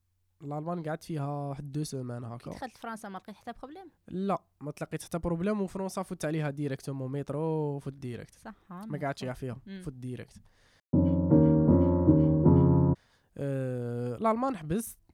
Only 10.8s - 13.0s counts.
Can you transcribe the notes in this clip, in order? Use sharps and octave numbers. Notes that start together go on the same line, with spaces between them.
F2 D#3 C#4
D#2 D#3 A#3 C#4
F2 F3 C#4
D#2 D#3 C#4
F2 C#3 F3